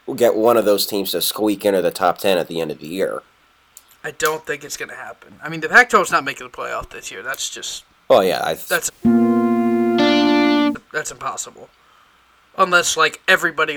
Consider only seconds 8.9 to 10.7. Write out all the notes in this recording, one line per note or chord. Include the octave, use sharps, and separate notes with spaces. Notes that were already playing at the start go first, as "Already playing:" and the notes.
A#3 B3 F4
D4